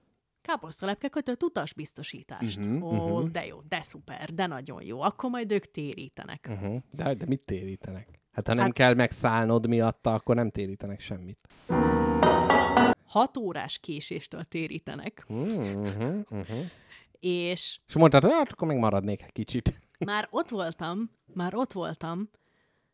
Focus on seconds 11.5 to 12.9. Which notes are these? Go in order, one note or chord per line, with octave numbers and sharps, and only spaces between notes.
D#2 C#3 F#3 B3
F#2 C#3 F#3 B3 D#4 F#4
C#4
A#2 G#3 B3 C#4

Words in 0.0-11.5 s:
káposztalepke kötött utasbiztosítást. Uh-huh, Ó, uh-huh. de jó, de szuper, de nagyon jó. Akkor majd ők térítenek. Uh-huh. De, de mit térítenek? Hát ha nem hát, kell megszállnod miatta, akkor nem térítenek semmit.